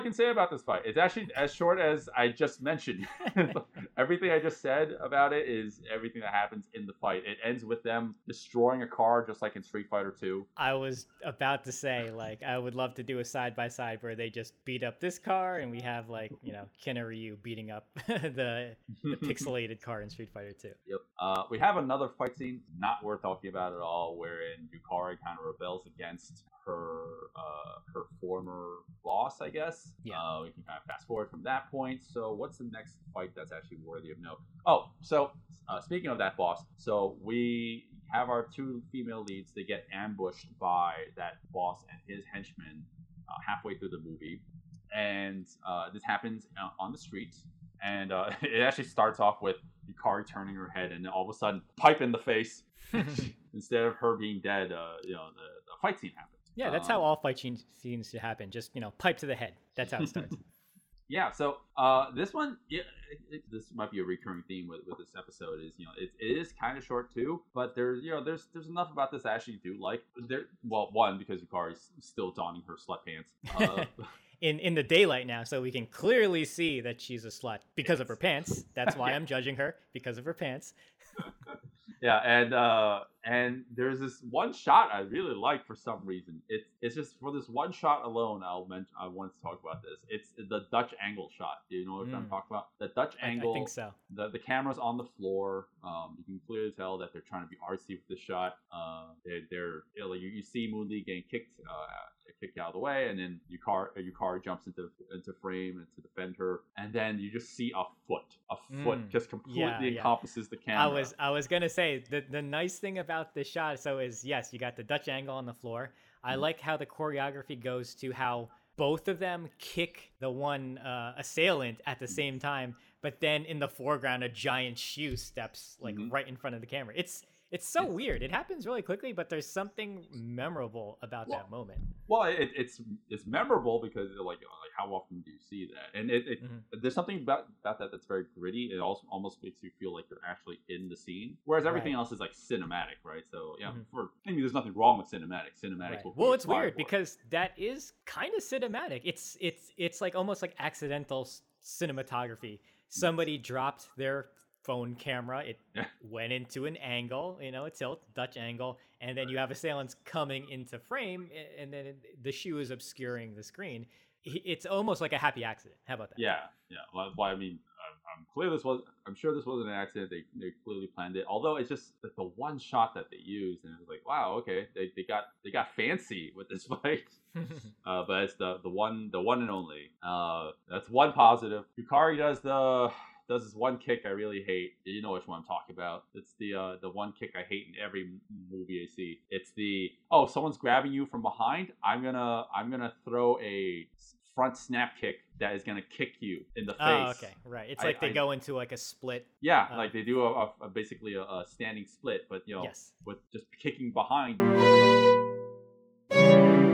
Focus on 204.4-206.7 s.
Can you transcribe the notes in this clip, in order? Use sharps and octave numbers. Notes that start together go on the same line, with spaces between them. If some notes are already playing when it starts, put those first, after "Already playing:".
Already playing: A#2 G3
B4
C#3 E3 G3 C#5